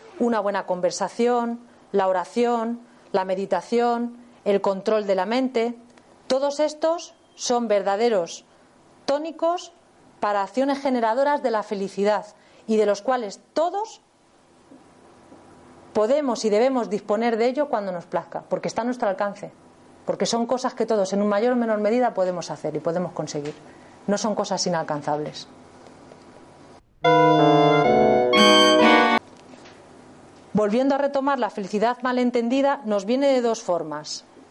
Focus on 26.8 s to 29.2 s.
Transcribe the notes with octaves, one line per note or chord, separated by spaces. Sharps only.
D#3 B4 F5
D3
G#1 C#2 B2 A3 F#5
G#3 D#4 C#6 G6
A#3 D4 F#4 B4